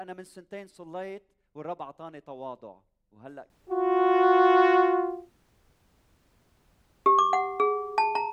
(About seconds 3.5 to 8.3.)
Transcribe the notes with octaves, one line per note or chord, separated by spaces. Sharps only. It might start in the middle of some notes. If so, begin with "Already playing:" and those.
F4 F#4
G4
D6
F#5
G#4
A5
A#5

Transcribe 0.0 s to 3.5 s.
أنا من سنتين صليت والرب أعطاني تواضع وهلأ